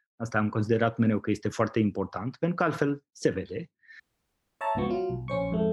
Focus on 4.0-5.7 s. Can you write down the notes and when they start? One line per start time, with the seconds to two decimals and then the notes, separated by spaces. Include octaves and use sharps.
4.61 C#5 E5 A5 A#5
4.75 G#1 C#2 B2 F3 B3 C#6
4.90 F#3 F4
5.10 B1
5.28 A#1 C#4 C5 C#6
5.51 F2 G#2 A3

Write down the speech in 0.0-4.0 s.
Asta am considerat mereu că este foarte important, pentru că altfel se vede.